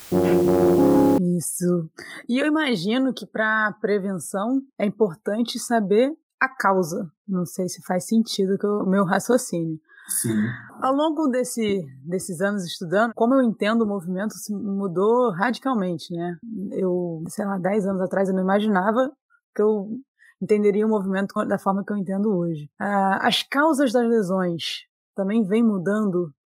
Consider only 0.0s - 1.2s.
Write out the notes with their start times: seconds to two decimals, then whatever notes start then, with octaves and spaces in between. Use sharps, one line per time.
0.12 F#2 F3
0.28 F3
0.45 F#2 F3
0.62 F3
0.78 G#2 C#4
0.95 C#4